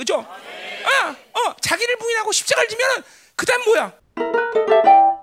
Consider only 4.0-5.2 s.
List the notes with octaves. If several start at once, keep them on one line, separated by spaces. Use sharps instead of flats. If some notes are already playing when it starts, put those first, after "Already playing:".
E4 A#4
A#4 B4
A4 D#5
G4 A4 E5
E4 D5 G5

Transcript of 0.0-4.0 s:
그죠? 아, 어, 자기를 부인하고 십자가를 지면 그다음 뭐야?